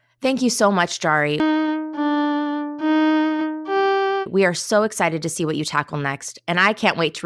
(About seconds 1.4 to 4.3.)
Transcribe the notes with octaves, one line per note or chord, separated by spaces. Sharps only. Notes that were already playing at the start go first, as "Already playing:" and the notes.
Already playing: D#4
D4
D#4
G4